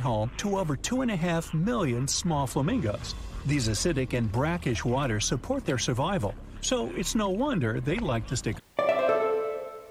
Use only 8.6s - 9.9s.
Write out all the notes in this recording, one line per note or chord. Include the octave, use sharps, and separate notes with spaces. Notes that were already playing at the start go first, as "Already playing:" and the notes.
D5
E5
C5
A4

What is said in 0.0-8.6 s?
home to over 2.5 million small flamingos. These acidic and brackish waters support their survival, so it's no wonder they like to stick